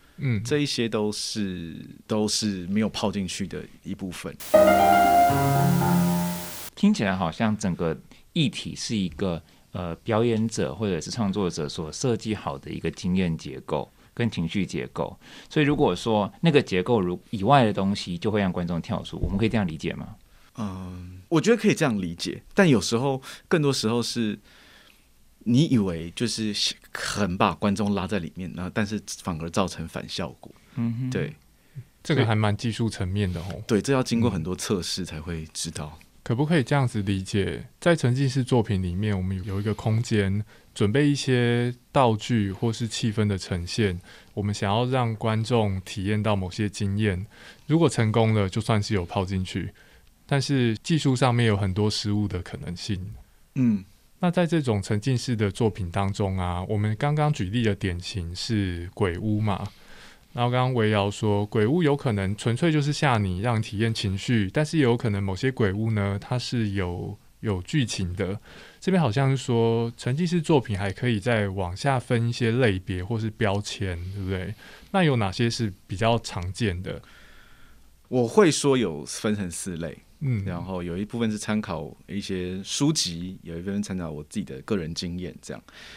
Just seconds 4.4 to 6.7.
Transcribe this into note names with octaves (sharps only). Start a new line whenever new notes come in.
C2 D#5
F5
C2 G5
F5
C#4
C#3
F2
F2